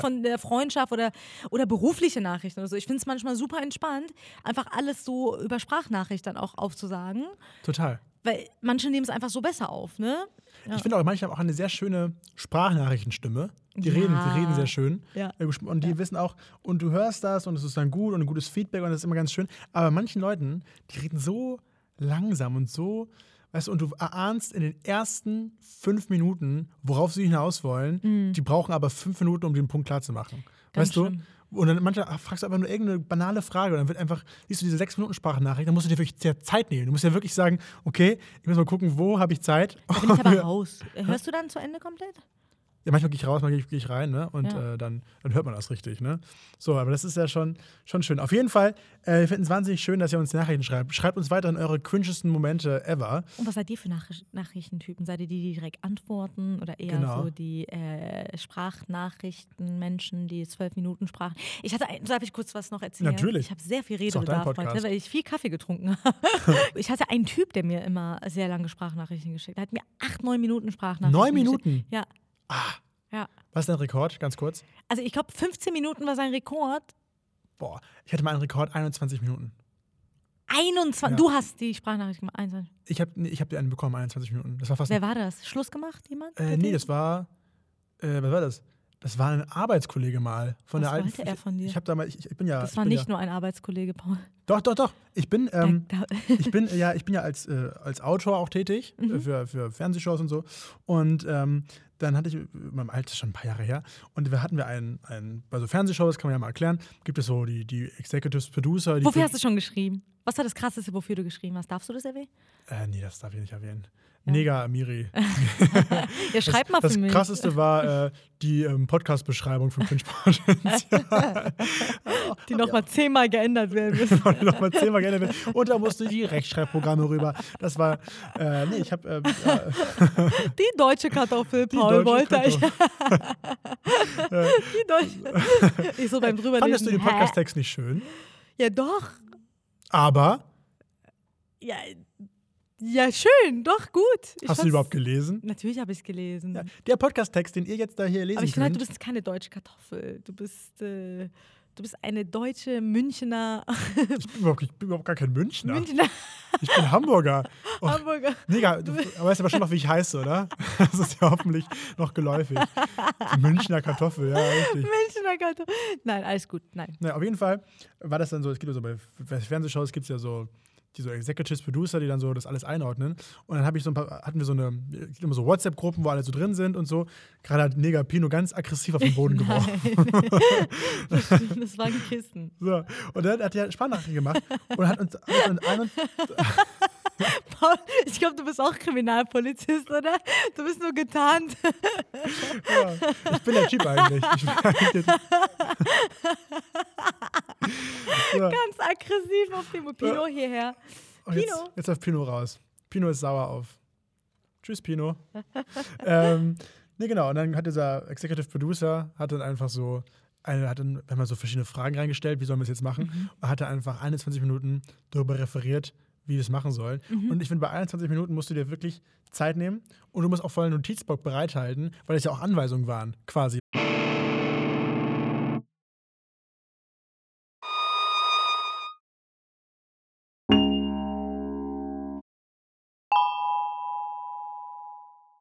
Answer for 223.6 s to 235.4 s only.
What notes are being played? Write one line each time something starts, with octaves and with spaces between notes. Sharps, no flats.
B2 D3 A3 A#3 D4 E4
D#6
C#2 F7
G#5 B5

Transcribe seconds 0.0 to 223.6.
auch von der Freundschaft oder, oder berufliche Nachrichten oder so. Ich finde es manchmal super entspannt, einfach alles so über Sprachnachricht dann auch aufzusagen, Total. weil manche nehmen es einfach so besser auf, ne? Ja. Ich finde auch, manche haben auch eine sehr schöne Sprachnachrichtenstimme. Die, Ja. reden, die reden sehr schön. Ja. Und die wissen auch, und du hörst das und es ist dann gut und ein gutes Feedback und das ist immer ganz schön. Aber manchen Leuten, die reden so langsam und so, weißt du, und du erahnst in den ersten fünf Minuten, worauf sie hinaus wollen. Die brauchen aber fünf Minuten, um den Punkt klar zu machen. Mhm. Ganz weißt du? schlimm. Und dann manchmal fragst du einfach nur irgendeine banale Frage und dann wird einfach, siehst du diese sechs Minuten Sprachnachricht, dann musst du dir wirklich sehr Zeit nehmen. Du musst ja wirklich sagen, okay, ich muss mal gucken, wo habe ich Zeit. Da bin ich aber raus. Hörst du dann zu Ende komplett? Ja, manchmal gehe ich raus, manchmal gehe ich rein, ne? Und Ja. äh, dann, dann hört man das richtig, ne? So, aber das ist ja schon, schon schön. Auf jeden Fall, äh, wir finden es wahnsinnig schön, dass ihr uns Nachrichten schreibt. Schreibt uns weiterhin eure cringesten Momente ever. Und was seid ihr für Nachricht Nachrichtentypen? Seid ihr die, die direkt antworten oder eher Genau. so die äh, Sprachnachrichten, Menschen, die zwölf Minuten sprachen? Ich hatte, ein, darf ich kurz was noch erzählen? Natürlich. Ich habe sehr viel Redebedarf heute, weil ich viel Kaffee getrunken habe. ich hatte einen Typ, der mir immer sehr lange Sprachnachrichten geschickt hat. Er hat mir acht, neun Minuten Sprachnachrichten Neun geschickt. Minuten? Ja. Ja. Was ist dein Rekord? Ganz kurz. Also ich glaube, 15 Minuten war sein Rekord. Boah, ich hatte mal einen Rekord 21 Minuten. 21. Ja. Du hast die Sprachnachricht gemacht. 21. Ich habe nee, ich hab dir einen bekommen, 21 Minuten. Das war fast. Wer war das? Schluss gemacht, jemand? äh, nee, das war. Äh, was war das? Das war ein Arbeitskollege mal von Was der alten. wollte er von dir? Ich da mal, ich, ich bin ja. Das ich war nicht ja, nur ein Arbeitskollege, Paul. Doch, doch, doch. Ich bin. Ähm, ich bin ja, ich bin ja als, äh, als Autor auch tätig Mhm. äh, für, für Fernsehshows und so. Und ähm, dann hatte ich, in meinem Alter ist schon ein paar Jahre her, und wir hatten wir einen, einen bei so Fernsehshows, kann man ja mal erklären, gibt es so die, die Executives Producer. Die Wofür hast du schon geschrieben? Was war das Krasseste, wofür du geschrieben hast? Darfst du das erwähnen? Äh, nee, das darf ich nicht erwähnen. Nega Amiri. Ja, schreib mal Das für mich. krasseste war äh, die ähm, Podcast-Beschreibung von Cringe Potenzial. die nochmal zehnmal geändert werden müssen. Und nochmal zehnmal gerne werden. Und da musste die Rechtschreibprogramme rüber. Das war, äh, nee, ich habe äh, äh, Die deutsche Kartoffel, Deutsche wollte ich. Die deutsche. Ich so beim drüberlesen. Fandest du den? Podcast-Text nicht schön? Ja, doch. Aber, Ja, ja, schön, doch, gut. Ich hast du überhaupt gelesen? Natürlich habe ich es gelesen. Ja, der Podcast-Text, den ihr jetzt da hier lesen Aber ich finde halt, du bist keine deutsche Kartoffel. Du bist, äh, du bist eine deutsche Münchner. ich, bin überhaupt, ich bin überhaupt gar kein Münchner. Münchner Ich bin Hamburger. Oh, Hamburger. Mega, du weißt aber schon noch, wie ich heiße, oder? Das ist ja hoffentlich noch geläufig. Münchner Kartoffel, ja, richtig. Münchner Kartoffel. Nein, alles gut. Nein. Na, auf jeden Fall war das dann so, es gibt ja so bei bei Fernsehshows gibt es ja so die so Executives, Producer, die dann so das alles einordnen. Und dann habe ich so ein paar, hatten wir so eine, immer so WhatsApp-Gruppen, wo alle so drin sind und so. Gerade hat Nega Pino ganz aggressiv auf den Boden geworfen. das, waren Kissen. So. Und dann hat er Sprachnachrichten gemacht und hat uns, hat uns ein und, Paul, ich glaube, du bist auch Kriminalpolizist, oder? Du bist nur getarnt. ja, ich bin der Typ eigentlich. Ich bin eigentlich so. Ganz aggressiv auf dem Pino hierher. Und jetzt, Pino. jetzt auf Pino raus. Pino ist sauer auf. Tschüss, Pino. ähm, nee, genau. Und dann hat dieser Executive Producer hat dann einfach so, eine, hat dann, wir haben so verschiedene Fragen reingestellt, wie sollen wir es jetzt machen? Mhm. Und hat er einfach 21 Minuten darüber referiert, wie wir es machen sollen. Mhm. Und ich finde, bei 21 Minuten musst du dir wirklich Zeit nehmen und du musst auch voll einen Notizblock bereithalten, weil es ja auch Anweisungen waren, quasi.